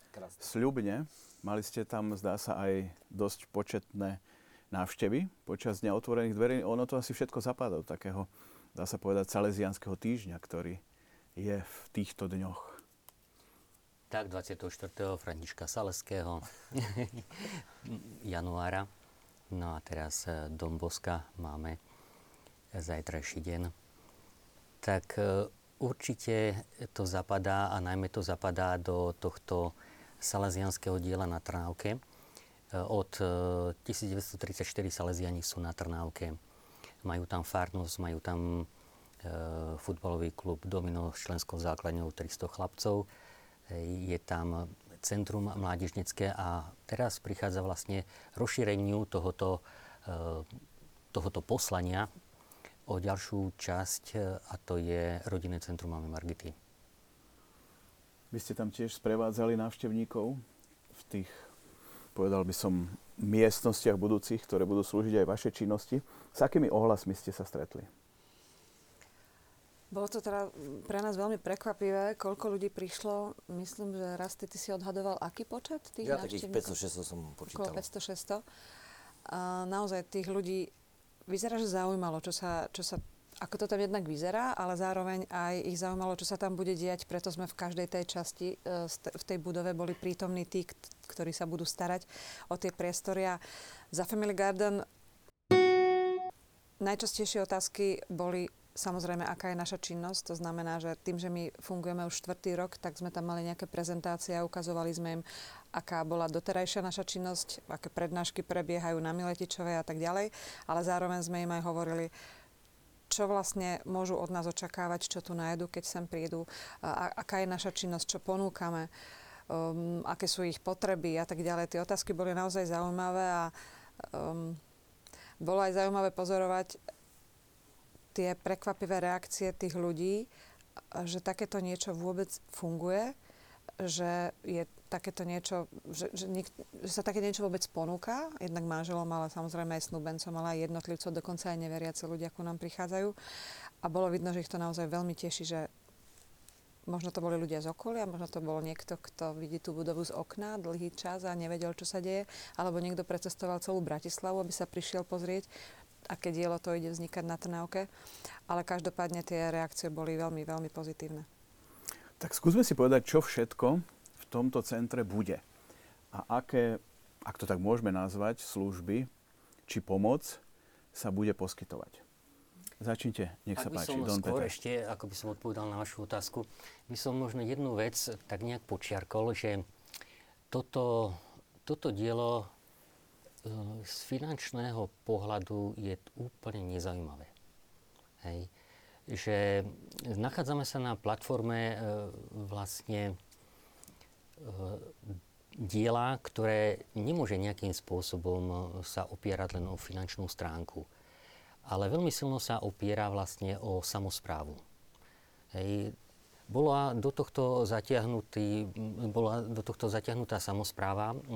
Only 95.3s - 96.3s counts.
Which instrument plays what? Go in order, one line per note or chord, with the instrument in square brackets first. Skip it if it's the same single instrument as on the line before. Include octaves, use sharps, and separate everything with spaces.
[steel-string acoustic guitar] F#4